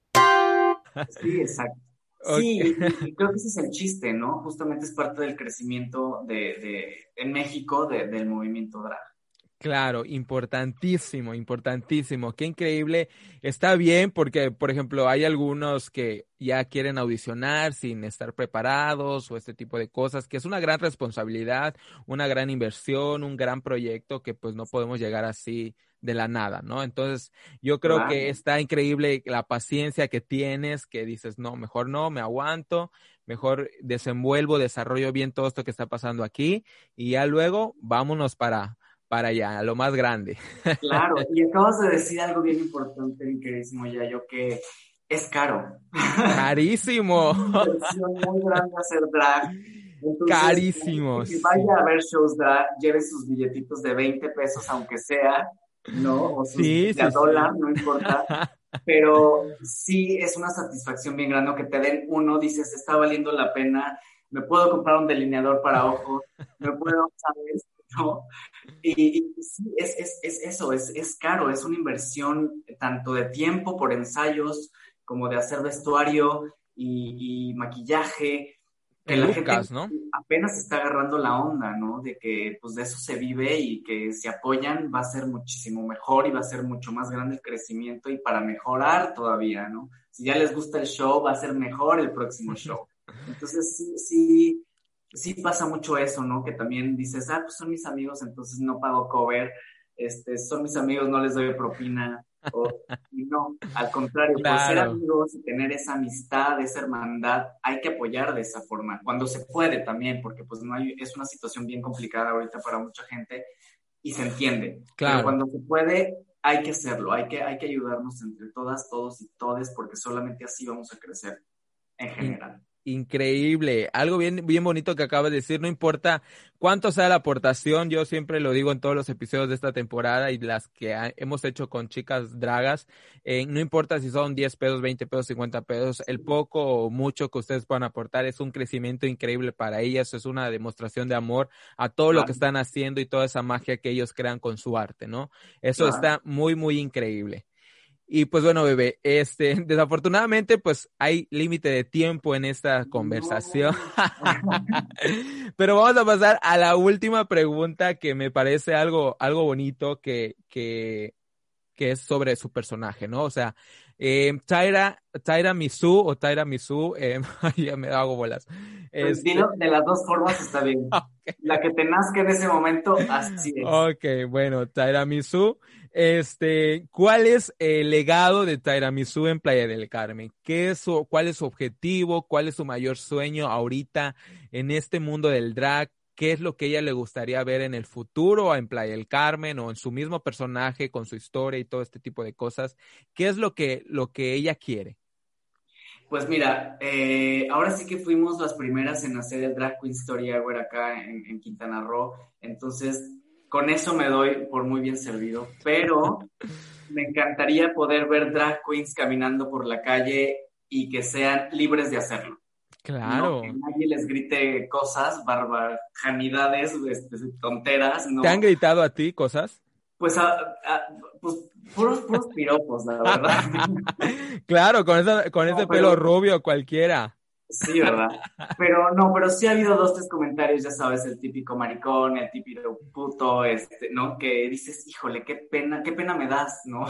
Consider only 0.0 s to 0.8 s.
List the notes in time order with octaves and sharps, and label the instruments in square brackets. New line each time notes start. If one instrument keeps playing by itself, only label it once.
[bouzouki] F4 G4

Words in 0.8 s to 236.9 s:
sí, exacto. Sí, y creo que ese es el chiste, ¿no? Justamente es parte del crecimiento de, de en México del movimiento drag. Claro, importantísimo, importantísimo. Qué increíble. Está bien porque, por ejemplo, hay algunos que ya quieren audicionar sin estar preparados o este tipo de cosas, que es una gran responsabilidad, una gran inversión, un gran proyecto que pues no podemos llegar así de la nada, ¿no? Entonces, yo creo que está increíble la paciencia que tienes, que dices, no, mejor no, me aguanto, mejor desenvuelvo, desarrollo bien todo esto que está pasando aquí y ya luego vámonos para para allá, a lo más grande. Claro, y acabas de decir algo bien importante, mi queridísimo yo que es caro. Carísimo. Es muy grande hacer drag. Carísimo. Si vaya a ver shows drag, lleve sus billetitos de 20 pesos, aunque sea, ¿no? O sus de dólar, no importa. Pero sí es una satisfacción bien grande que te den uno, dices, está valiendo la pena, me puedo comprar un delineador para ojos, me puedo, ¿sabes? ¿no? Y, sí, es, es, es, eso, es, es caro, es una inversión tanto de tiempo por ensayos como de hacer vestuario y, maquillaje. Que la gente apenas está agarrando la onda, ¿no? De que pues de eso se vive y que si apoyan va a ser muchísimo mejor y va a ser mucho más grande el crecimiento y para mejorar todavía, ¿no? Si ya les gusta el show, va a ser mejor el próximo show. Entonces sí, sí, sí pasa mucho eso, ¿no? Que también dices, ah, pues son mis amigos, entonces no pago cover, este, son mis amigos, no les doy propina. O, y no, al contrario, por ser amigos y tener esa amistad, esa hermandad, hay que apoyar de esa forma, cuando se puede también, porque pues no hay, es una situación bien complicada ahorita para mucha gente y se entiende. Claro. Pero cuando se puede, hay que hacerlo, hay que, hay que ayudarnos entre todas, todos y todes, porque solamente así vamos a crecer en general increíble. Algo bien, bien bonito que acabas de decir. No importa cuánto sea la aportación. Yo siempre lo digo en todos los episodios de esta temporada y las que hemos hecho con chicas dragas. Eh, no importa si son 10 pesos, 20 pesos, 50 pesos. El poco o mucho que ustedes puedan aportar es un crecimiento increíble para ellas. Es una demostración de amor a todo lo que están haciendo y toda esa magia que ellos crean con su arte, ¿no? Eso está muy, muy increíble. Y pues bueno, bebé, este, desafortunadamente, pues hay límite de tiempo en esta conversación. Pero vamos a pasar a la última pregunta que me parece algo, algo bonito que, que, que es sobre su personaje, ¿no? O sea, eh, Tyra, Tyra Misu o Tyra Misu, eh, ya me hago bolas. Pues este... de las dos formas está bien. La que te nazca en ese momento, así es. Ok, bueno, Tyra Misu. Este, ¿cuál es el legado de Tairamisu en Playa del Carmen? ¿Qué es su, cuál es su objetivo? ¿Cuál es su mayor sueño ahorita en este mundo del drag? ¿Qué es lo que ella le gustaría ver en el futuro en Playa del Carmen o en su mismo personaje con su historia y todo este tipo de cosas? ¿Qué es lo que, lo que ella quiere? Pues mira, eh, ahora sí que fuimos las primeras en hacer el Drag Queen Story Hour acá en, en Quintana Roo. Entonces, con eso me doy por muy bien servido, pero me encantaría poder ver drag queens caminando por la calle y que sean libres de hacerlo. Claro. que nadie les grite cosas, barbajanidades, este, tonteras. ¿no? ¿Te han gritado a ti cosas? Pues, pues puros, puros piropos, la verdad. claro, con, con ese pelo rubio cualquiera. Sí, ¿verdad? Pero no, pero sí ha habido dos, tres comentarios, ya sabes, el típico maricón, el típico puto, este, ¿no? Que dices, híjole, qué pena, qué pena me das, ¿no?